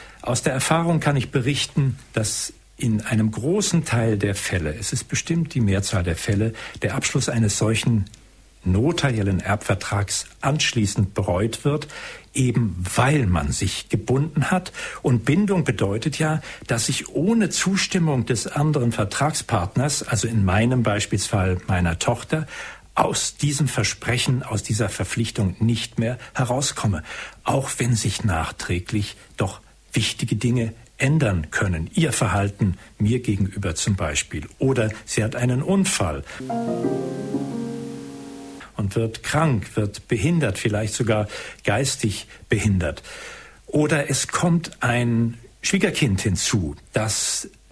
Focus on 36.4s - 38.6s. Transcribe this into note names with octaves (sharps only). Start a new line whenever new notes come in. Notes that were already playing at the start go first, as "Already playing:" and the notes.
Already playing: C3
A#3 F5
F3 D#5
C#3 G4
C4
G#3
C#3
A#3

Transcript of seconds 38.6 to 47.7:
und wird krank, wird behindert, vielleicht sogar geistig behindert. Oder es kommt ein Schwiegerkind hinzu, das